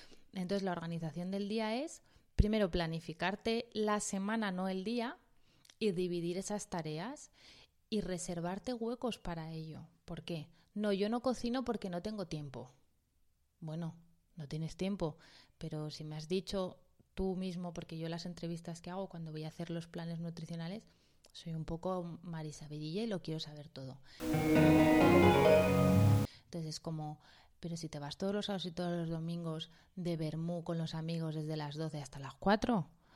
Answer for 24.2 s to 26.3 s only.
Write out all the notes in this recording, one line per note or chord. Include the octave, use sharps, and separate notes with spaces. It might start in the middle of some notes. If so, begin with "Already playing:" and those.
Already playing: B3 D#4
D#3
F2 B3 D#4
D#3 B3 D#4
F#2 C#4 F4
F4 G#4
C#3 G#4 B4
A#4 C#5
F#2 B4 D#5
C#3
G#2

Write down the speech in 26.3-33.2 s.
Entonces es como, pero si te vas todos los sábados y todos los domingos de Bermú con los amigos desde las 12 hasta las 4,